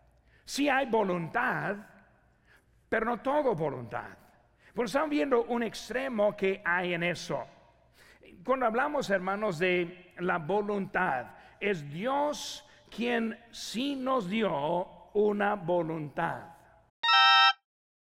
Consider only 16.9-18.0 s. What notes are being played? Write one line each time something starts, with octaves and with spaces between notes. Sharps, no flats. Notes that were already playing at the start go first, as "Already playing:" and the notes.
G5 A#5 E6